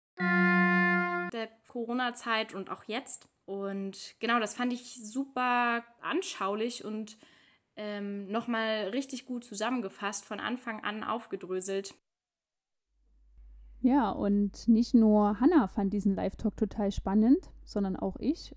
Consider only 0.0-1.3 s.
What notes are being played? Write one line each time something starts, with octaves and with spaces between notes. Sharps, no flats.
F#3 F4